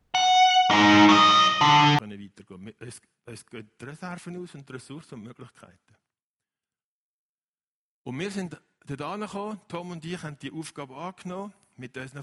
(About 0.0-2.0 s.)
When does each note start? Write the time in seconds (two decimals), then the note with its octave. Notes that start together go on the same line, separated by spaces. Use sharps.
0.15 F#5
0.71 G#2 D#4
1.09 F#3 D#5
1.61 D3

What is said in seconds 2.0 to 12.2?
weitergehen können. Es, es gehen die Reserven aus und die Ressourcen und Möglichkeiten. Und wir sind dort angekommen, Tom und ich haben die Aufgabe angenommen mit unseren